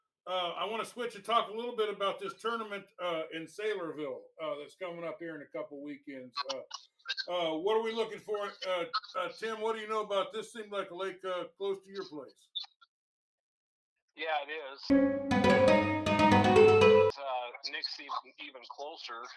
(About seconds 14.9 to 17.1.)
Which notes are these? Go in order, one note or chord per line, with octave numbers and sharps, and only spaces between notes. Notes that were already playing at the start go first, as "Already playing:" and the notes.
Already playing: C#4
B3
B3
C#4
D#4
D#4
D#4
B3
F#4
A4
A4
B4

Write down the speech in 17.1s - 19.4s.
Uh, Nick's even, even closer.